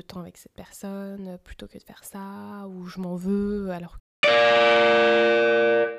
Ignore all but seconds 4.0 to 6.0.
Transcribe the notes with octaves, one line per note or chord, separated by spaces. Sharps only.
A#4 D5